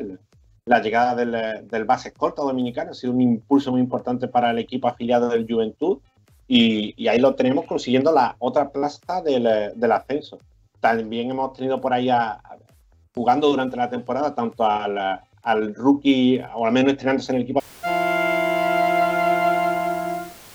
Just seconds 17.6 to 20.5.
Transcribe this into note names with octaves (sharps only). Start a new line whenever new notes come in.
F3 E4 F4 F5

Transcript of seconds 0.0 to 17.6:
El, la llegada del, eh, del base escolta dominicano ha sido un impulso muy importante para el equipo afiliado del Juventud y, ahí lo tenemos consiguiendo la otra plaza del, del, ascenso. También hemos tenido por ahí jugando durante la temporada tanto al, al, rookie, o al menos estrenándose en el equipo,